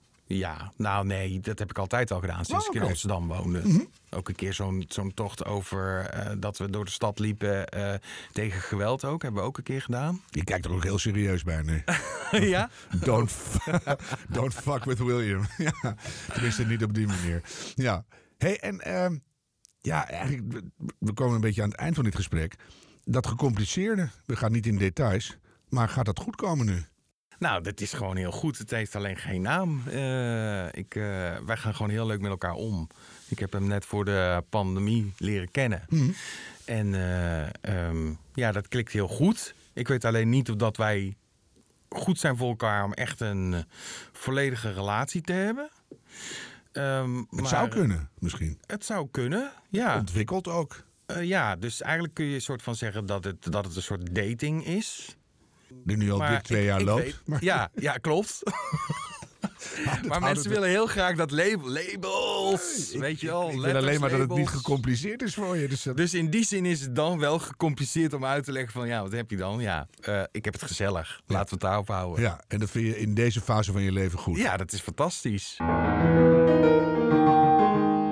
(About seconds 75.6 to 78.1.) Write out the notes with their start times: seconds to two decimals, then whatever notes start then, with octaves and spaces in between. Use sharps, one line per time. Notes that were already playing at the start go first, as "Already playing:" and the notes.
Already playing: E2
75.68 G#1
75.84 G#2
76.00 E3
76.16 B3
76.32 E3
76.47 D#4
76.63 A#4
76.79 A#4
76.95 A#3
77.10 D#3
77.26 D#3
77.43 D#3
77.59 G#3
77.74 D#3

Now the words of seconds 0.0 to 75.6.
Ja, nou nee, dat heb ik altijd al gedaan sinds Oh, ik in. Amsterdam woonde. Ook een keer zo'n zo'n tocht over eh, dat we door de stad liepen eh, tegen geweld ook. Hebben we ook een keer gedaan. Je kijkt er ook heel serieus bij nu. ja? Don't, don't fuck with William. ja, tenminste niet op die manier. Ja. Hey, en ehm, ja, eigenlijk, we- we komen een beetje aan het eind van dit gesprek. Dat gecompliceerde, we gaan niet in details, maar gaat dat goed komen nu? Nou, dat is gewoon heel goed. Het heeft alleen geen naam. Eh, ik, eh, wij gaan gewoon heel leuk met elkaar om. Ik heb hem net voor de pandemie leren kennen. En eh, ehm, ja, dat klikt heel goed. Ik weet alleen niet of dat wij goed zijn voor elkaar om echt een volledige relatie te hebben. Ehm, Het maar zou kunnen, misschien. Het zou kunnen, ja. Ontwikkeld ook. Ja, dus eigenlijk kun je een soort van zeggen dat het, dat het een soort dating is. Die nu al dik twee ik- jaar ik loopt. weet- maar, ja, ja, klopt. maar mensen willen heel graag dat label, labels. weet je wel. Ik wil alleen maar dat het niet gecompliceerd is voor je. Dus, dus, in die zin is het dan wel gecompliceerd om uit te leggen van ja, wat heb je dan? Ja, uh, ik heb het gezellig. Laten we het daarop houden. Ja, en dat vind je in deze fase van je leven goed. Ja, dat is fantastisch.